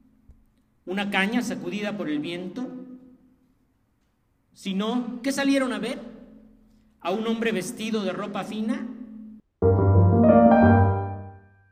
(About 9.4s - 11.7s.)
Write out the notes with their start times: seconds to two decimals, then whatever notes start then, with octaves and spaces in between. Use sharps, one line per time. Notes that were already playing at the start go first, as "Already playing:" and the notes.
9.62 G2 G4 A#4
9.78 G2
9.95 F3
10.13 A#3
10.24 D#5
10.29 A#3 D5 F5
10.46 A#3
10.51 D#5 G5
10.62 G2 G5